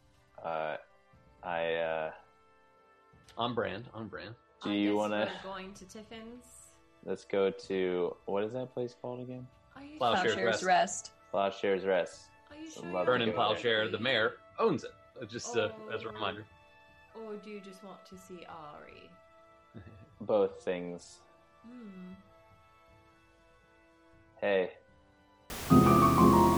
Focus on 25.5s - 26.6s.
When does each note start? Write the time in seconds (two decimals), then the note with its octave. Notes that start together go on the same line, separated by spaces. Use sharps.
25.70 E2 C3 F3 G#3 D#6
25.86 D6
26.02 C#6
26.18 E2 C3 F3 G#3 C6
26.33 A#5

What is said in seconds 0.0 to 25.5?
uh, I uh, On brand, on brand. do I you guess want to? we're going to Tiffin's? Let's go to what is that place called again? Are you Plowshares Plowshares rest. rest. Plowshares Rest. Are you sure? love Vernon go Plowshare, the mayor, owns it. Uh, Just uh, as a Oh. reminder. Or do you just want to see Ari? Both things. Hmm. Hey,